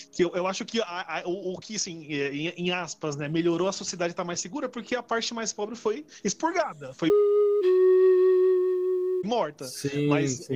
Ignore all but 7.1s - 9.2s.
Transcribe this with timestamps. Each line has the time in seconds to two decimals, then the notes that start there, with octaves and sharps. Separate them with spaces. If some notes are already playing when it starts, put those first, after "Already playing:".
Already playing: G#4
7.62 F#4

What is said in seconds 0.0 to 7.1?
Que eu, eu acho que a- a- o, o que, assim, é, em, em aspas, né, melhorou a sociedade tá mais segura porque a parte mais pobre foi expurgada, foi